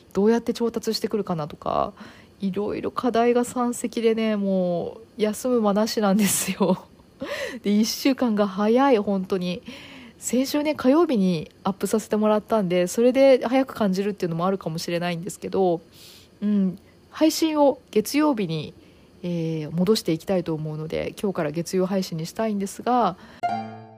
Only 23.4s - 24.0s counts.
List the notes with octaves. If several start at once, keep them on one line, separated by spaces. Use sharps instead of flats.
F5
A2 G5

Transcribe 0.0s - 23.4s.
どうやって調達してくるかなとかいろいろ課題が山積でねもう休む間なしなんですよ。で1週間が早い本当に。先週ね火曜日にアップさせてもらったんでそれで早く感じるっていうのもあるかもしれないんですけど、うん、配信を月曜日に、えー、戻していきたいと思うので今日から月曜配信にしたいんですが